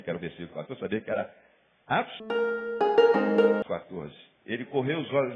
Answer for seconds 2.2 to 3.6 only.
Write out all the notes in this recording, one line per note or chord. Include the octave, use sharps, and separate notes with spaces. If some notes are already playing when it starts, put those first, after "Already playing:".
Already playing: A3
A#4
G#4
A#4
G#3 C4 D#4
A#4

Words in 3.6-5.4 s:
14. Ele correu os olhos